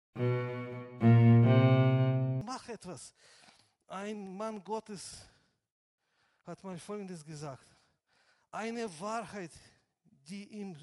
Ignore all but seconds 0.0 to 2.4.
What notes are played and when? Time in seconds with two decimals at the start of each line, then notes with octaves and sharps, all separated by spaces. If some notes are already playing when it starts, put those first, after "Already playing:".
0.16 B2
1.00 A#2
1.43 C3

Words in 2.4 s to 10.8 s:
macht etwas. Ein Mann Gottes hat mal Folgendes gesagt. Eine Wahrheit die in